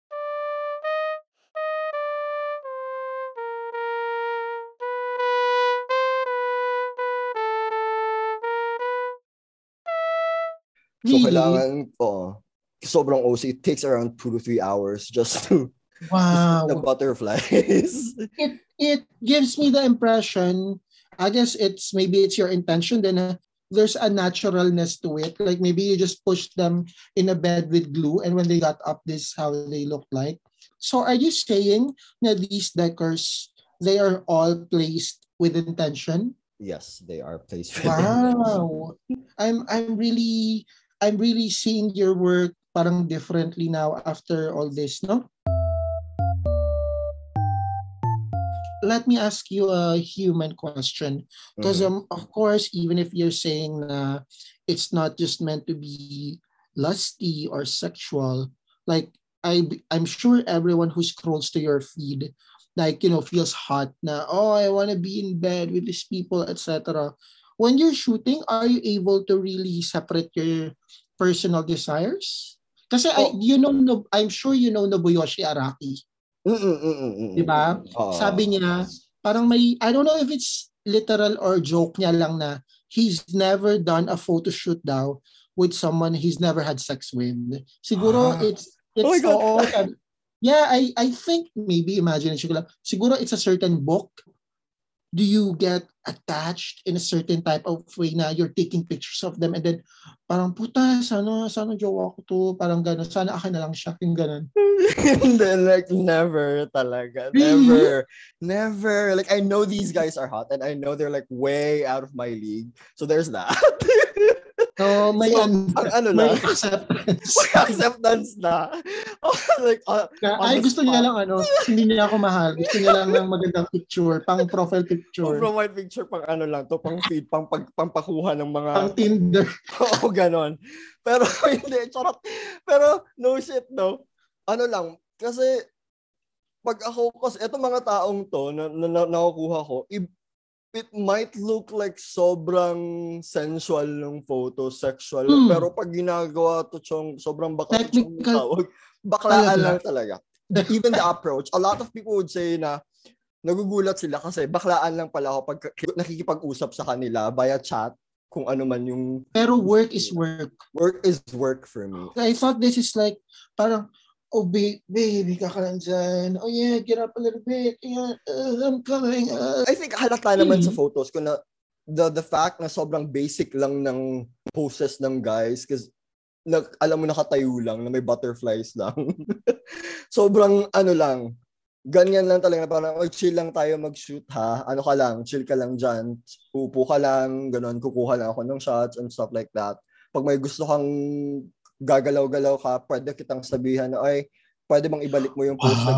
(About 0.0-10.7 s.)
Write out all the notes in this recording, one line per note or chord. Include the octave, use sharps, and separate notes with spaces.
D5
D#5
D#5
D5
C5
A#4
A#4
B4
B4
C5
B4
B4
A4
A4
A#4
B4
E5